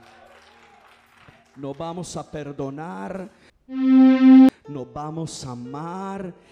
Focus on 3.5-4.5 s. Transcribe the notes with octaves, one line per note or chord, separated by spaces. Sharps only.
C4